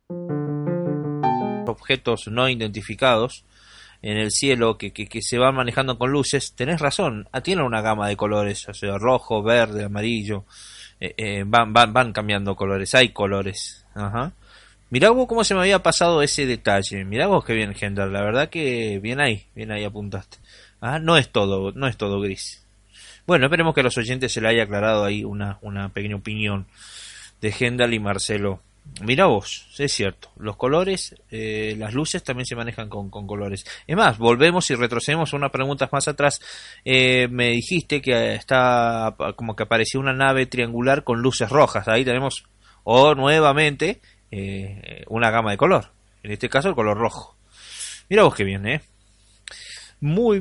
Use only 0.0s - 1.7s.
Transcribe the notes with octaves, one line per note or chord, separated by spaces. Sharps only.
F3
D3
D3
F3
D3
D3
B2 G5 A5
G#3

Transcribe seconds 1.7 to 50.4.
objetos no identificados en el cielo que, que, se van manejando con luces, tenés razón, ah, tienen una gama de colores, o sea, rojo, verde, amarillo, eh, eh, van, van, van cambiando colores, hay colores. Ajá. Mirá vos cómo se me había pasado ese detalle, mirá vos que bien, Gendal, la verdad que bien ahí, bien ahí apuntaste. Ah, no es todo, no es todo gris. Bueno, esperemos que a los oyentes se le haya aclarado ahí una, una pequeña opinión de Gendal y Marcelo. Mira vos, es cierto, los colores, eh, las luces también se manejan con, colores. Es más, volvemos y retrocedemos unas preguntas más atrás. Eh, me dijiste que está como que apareció una nave triangular con luces rojas. Ahí tenemos, o nuevamente, eh, una gama de color. En este caso, el color rojo. Mira vos qué bien, ¿eh? Muy